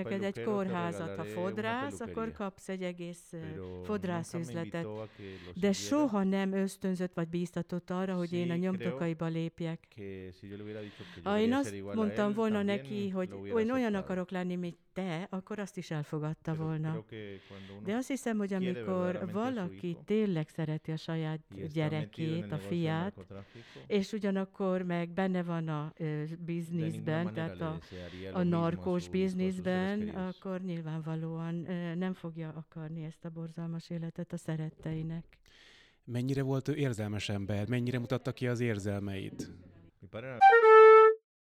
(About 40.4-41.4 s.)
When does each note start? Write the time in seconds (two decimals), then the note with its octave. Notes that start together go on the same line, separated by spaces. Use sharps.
40.41 G5
40.52 A#4
40.62 A4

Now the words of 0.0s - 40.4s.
neked egy kórházat. Ha fodrász, akkor kapsz egy egész fodrász fodrászüzletet, de soha nem ösztönzött vagy bíztatott arra, hogy én a nyomtokaiba lépjek. Ha én azt mondtam volna neki, hogy én olyan akarok lenni, mint te, akkor azt is elfogadta volna. De azt hiszem, hogy amikor valaki tényleg szereti a saját gyerekét, a fiát, és ugyanakkor meg benne van a bizniszben, tehát a, a narkós bizniszben, akkor nyilvánvalóan nem fogja akarni ezt a borzalmas életet a szeretteinek. Mennyire volt ő érzelmes ember? Mennyire mutatta ki az érzelmeit?